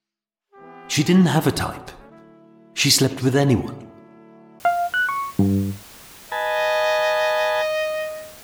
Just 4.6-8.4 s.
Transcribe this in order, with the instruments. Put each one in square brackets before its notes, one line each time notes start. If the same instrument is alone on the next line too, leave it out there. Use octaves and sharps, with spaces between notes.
[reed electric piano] F5
F#6
C#6
G2
[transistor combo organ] B4 G#5 A5 [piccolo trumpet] D#5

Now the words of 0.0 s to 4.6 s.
she didn't have a type. She slept with anyone.